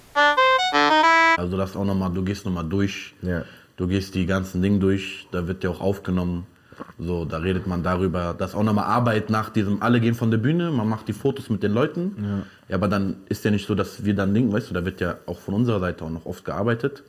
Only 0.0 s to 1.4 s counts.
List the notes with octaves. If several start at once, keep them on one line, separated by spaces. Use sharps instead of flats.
D4
C5
F#5
D3
D#4
E4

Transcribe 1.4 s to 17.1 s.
Also das auch nochmal, du gehst nochmal durch. Ja. Du gehst die ganzen Dinge durch, da wird ja auch aufgenommen. So, da redet man darüber, das ist auch nochmal Arbeit nach diesem, alle gehen von der Bühne, man macht die Fotos mit den Leuten. Ja. ja, aber dann ist ja nicht so, dass wir dann denken, weißt du, da wird ja auch von unserer Seite auch noch oft gearbeitet.